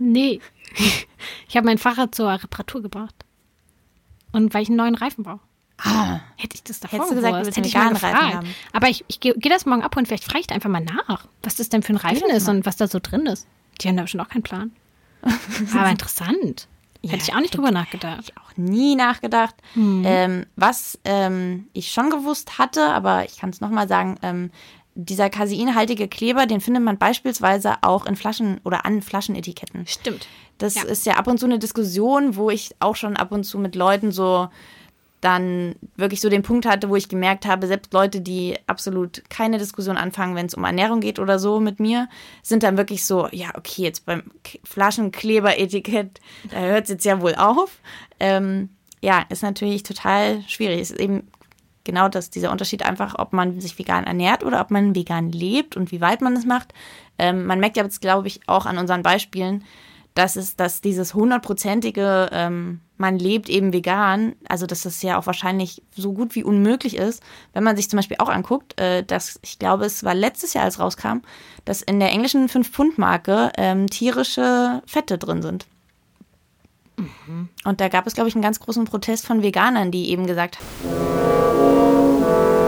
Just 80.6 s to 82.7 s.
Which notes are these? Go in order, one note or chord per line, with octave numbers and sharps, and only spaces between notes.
F2 C#3 E3
A#3
C#2 C#3 E3
F2 E3 G3 A3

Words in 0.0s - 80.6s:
Nee. ich habe mein Fahrrad zur Reparatur gebracht. Und weil ich einen neuen Reifen brauche. Ah, Hätte ich das davor Hättest du gesagt, gewusst, hätte ich mal gefragt. haben. Aber ich, ich gehe geh das morgen abholen. Vielleicht frage ich da einfach mal nach, was das denn für ein Reifen ist mal. und was da so drin ist. Die haben da bestimmt auch keinen Plan. Aber interessant. Ja, Hätte ich auch nicht drüber nachgedacht. auch nie nachgedacht. Ähm, was ähm, ich schon gewusst hatte, aber ich kann es nochmal sagen, ähm, dieser caseinhaltige Kleber, den findet man beispielsweise auch in Flaschen oder an Flaschenetiketten. Stimmt. Das Ja. ist ja ab und zu eine Diskussion, wo ich auch schon ab und zu mit Leuten so dann wirklich so den Punkt hatte, wo ich gemerkt habe, selbst Leute, die absolut keine Diskussion anfangen, wenn es um Ernährung geht oder so mit mir, sind dann wirklich so, ja, okay, jetzt beim Flaschenkleber-Etikett, da hört es jetzt ja wohl auf. Ähm, ja, ist natürlich total schwierig. Es ist eben genau das, dieser Unterschied einfach, ob man sich vegan ernährt oder ob man vegan lebt und wie weit man es macht. Ähm, man merkt ja jetzt, glaube ich, auch an unseren Beispielen, dass es, dass dieses hundertprozentige, ähm, man lebt eben vegan, also dass das ja auch wahrscheinlich so gut wie unmöglich ist, wenn man sich zum Beispiel auch anguckt, äh, dass ich glaube, es war letztes Jahr, als rauskam, dass in der englischen 5-Pfund-Marke ähm, tierische Fette drin sind. Und da gab es, glaube ich, einen ganz großen Protest von Veganern, die eben gesagt